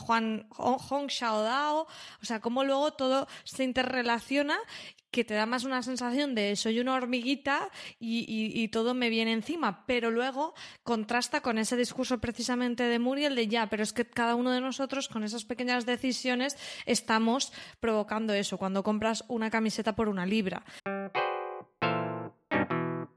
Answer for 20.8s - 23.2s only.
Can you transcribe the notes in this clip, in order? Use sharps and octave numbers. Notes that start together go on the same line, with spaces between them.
G3
F#4 G#4 B4 C5 D5 G5
A#2 E3 A4 C5 E5 F5
G2 B2 G3 C#4 D#4
B2 E3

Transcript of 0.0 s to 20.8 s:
Juan Hong Xiaodao, o sea, cómo luego todo se interrelaciona que te da más una sensación de soy una hormiguita y, todo me viene encima, pero luego contrasta con ese discurso precisamente de Muriel de ya, pero es que cada uno de nosotros con esas pequeñas decisiones estamos provocando eso, cuando compras una camiseta por una libra.